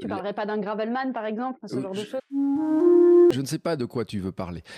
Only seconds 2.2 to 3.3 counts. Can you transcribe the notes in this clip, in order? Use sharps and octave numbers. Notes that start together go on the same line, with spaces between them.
C#4
D#4
F4